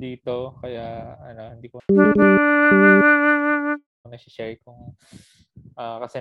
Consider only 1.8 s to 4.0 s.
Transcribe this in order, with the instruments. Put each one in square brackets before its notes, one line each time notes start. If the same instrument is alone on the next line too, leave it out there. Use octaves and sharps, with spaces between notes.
[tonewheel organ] G3
[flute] D4
[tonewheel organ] G#3
[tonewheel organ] G#3 [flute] D4
[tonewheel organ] G3
G3